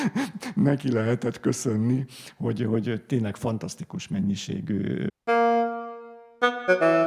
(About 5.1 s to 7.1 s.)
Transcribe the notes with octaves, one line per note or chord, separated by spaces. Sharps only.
A#3
B3
F#3
E3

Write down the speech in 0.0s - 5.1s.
neki lehetett köszönni, hogy, hogy tényleg fantasztikus mennyiségű